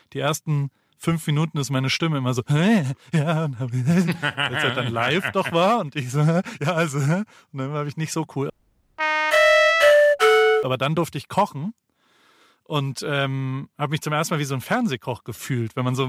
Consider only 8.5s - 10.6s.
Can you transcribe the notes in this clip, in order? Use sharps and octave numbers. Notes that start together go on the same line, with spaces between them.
D#4
D#5 E5
D5
A4 F#5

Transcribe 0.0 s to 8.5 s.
Die ersten fünf Minuten ist meine Stimme immer so, hä? ja, und als er dann live doch war und ich so, ja, also, und dann war ich nicht so cool.